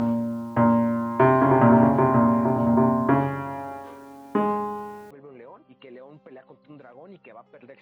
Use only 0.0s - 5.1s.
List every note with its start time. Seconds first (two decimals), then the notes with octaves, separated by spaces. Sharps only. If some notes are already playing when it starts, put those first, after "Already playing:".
Already playing: A#2
0.56 A#2
1.20 C3
1.41 C#3
1.51 C3
1.61 A#2
1.72 C3
1.83 C#3
1.98 C3
2.14 A#2
2.45 C3
2.56 A#2
2.67 A#2
2.77 C3
3.09 C#3
4.35 G#3